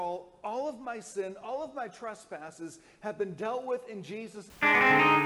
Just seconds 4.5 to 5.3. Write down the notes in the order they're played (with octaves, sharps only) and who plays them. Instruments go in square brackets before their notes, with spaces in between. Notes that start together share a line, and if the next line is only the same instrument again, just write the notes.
[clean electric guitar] G#3 D4
B3
C4
D3
D#4